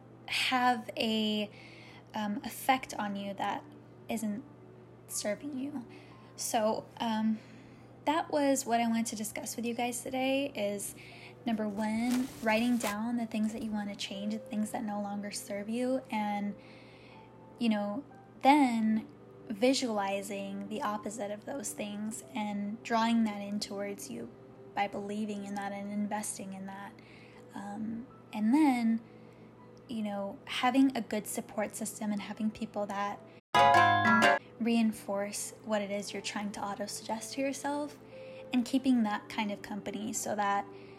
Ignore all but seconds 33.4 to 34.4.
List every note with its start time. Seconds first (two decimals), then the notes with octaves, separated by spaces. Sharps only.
33.54 D2 G#2 C#4 G#4 B4 F5 B5
33.74 G#2 C4 D#4 F4 F#5 G#6
34.05 B2 G3 A3 G#6 B6
34.22 D3 G3 C#4 D4 C#5 F5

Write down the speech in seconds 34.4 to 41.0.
reinforce what it is you're trying to auto suggest to yourself and keeping that kind of company so that